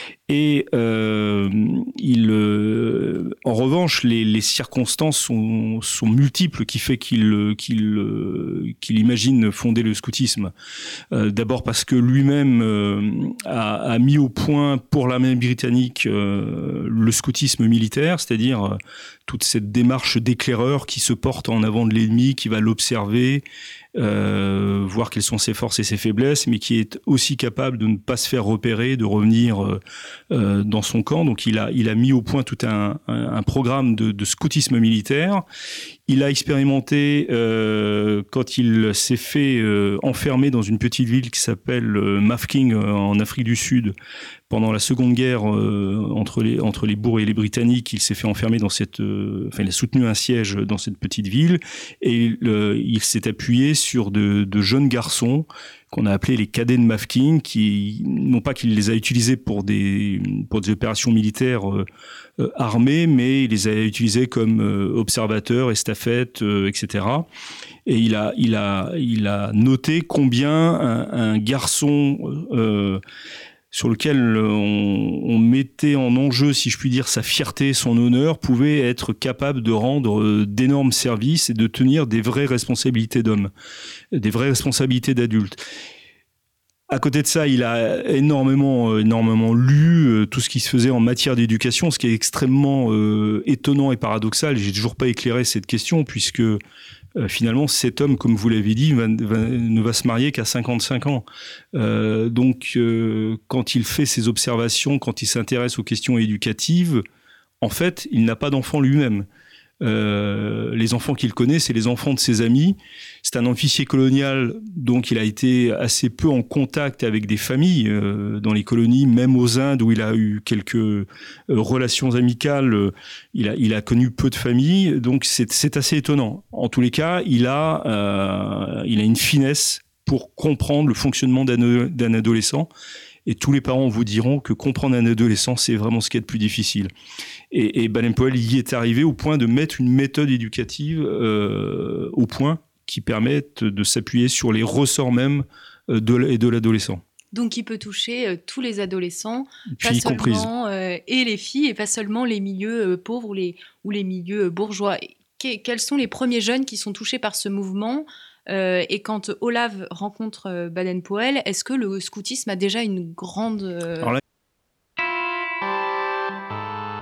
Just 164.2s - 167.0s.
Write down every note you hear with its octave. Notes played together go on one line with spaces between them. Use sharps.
E4 F4
G3 C5 A5
G#2 A4